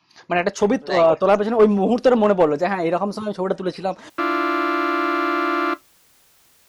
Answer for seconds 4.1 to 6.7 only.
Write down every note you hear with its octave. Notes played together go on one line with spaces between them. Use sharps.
D4 E4 F4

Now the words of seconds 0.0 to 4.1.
মানে একটা ছবি তোলার পেছনে ওই মুহূর্তের মনে পড়ল যে হ্যাঁ এরকম সময় ছবিটা তুলেছিলাম